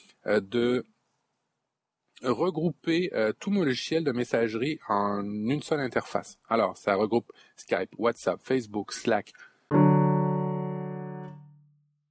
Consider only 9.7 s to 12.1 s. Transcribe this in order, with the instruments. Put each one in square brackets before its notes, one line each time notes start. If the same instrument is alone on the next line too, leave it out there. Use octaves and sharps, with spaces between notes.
[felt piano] D3 F#3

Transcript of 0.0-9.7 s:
de regrouper euh, tous nos logiciels de messagerie en une seule interface. Alors, ça regroupe Skype, WhatsApp, Facebook, Slack,